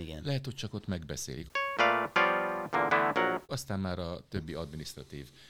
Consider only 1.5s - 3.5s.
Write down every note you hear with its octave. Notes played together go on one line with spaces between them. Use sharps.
C#5
A#2 A3 B4 D5 F5
F3 G3 B3 F4 C#5 D5
E2 A#2 D3 A#3
D3 E3 A3 B3 D4 E4
A#1 F#3 A#4 F#5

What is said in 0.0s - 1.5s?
Igen. Lehet, hogy csak ott megbeszélik.